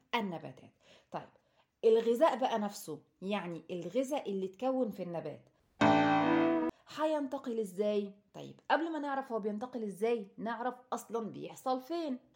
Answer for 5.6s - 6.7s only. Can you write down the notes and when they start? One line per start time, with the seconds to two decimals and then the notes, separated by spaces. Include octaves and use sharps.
5.81 A1 D4 G5
6.22 B3 E4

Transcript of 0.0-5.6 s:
النباتات. طيب الغذاء بقى نفسه يعني الغذاء اللي اتكون في النبات.